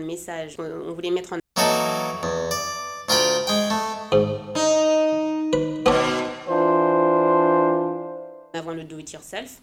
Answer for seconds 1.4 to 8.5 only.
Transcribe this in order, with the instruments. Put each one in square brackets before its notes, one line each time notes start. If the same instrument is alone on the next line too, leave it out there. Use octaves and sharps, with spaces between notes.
[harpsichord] E3 F#3 A#3 D#4 F#4 A4
E2
D5
D2 F4 A#4 G5 B5
G#3 G5
A3
G#2
[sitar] D#4
[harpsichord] B4
[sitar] B2 [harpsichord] B3 C#5
[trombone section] E3 D4 F4 C5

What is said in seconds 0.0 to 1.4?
messages. On voulait mettre en